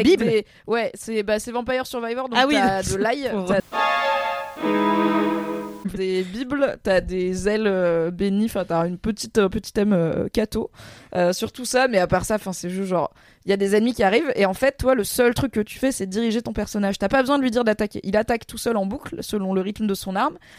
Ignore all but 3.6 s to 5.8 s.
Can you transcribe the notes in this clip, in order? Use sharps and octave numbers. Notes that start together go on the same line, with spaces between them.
C#5 D#5 F5 G#5 A5
E3 G#3 D#4 E4